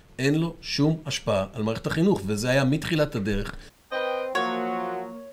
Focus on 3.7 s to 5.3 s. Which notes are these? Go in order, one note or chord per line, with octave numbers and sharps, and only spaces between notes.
C4 B4 D#5 G5
F3 F#3 A#3 F#4 C#5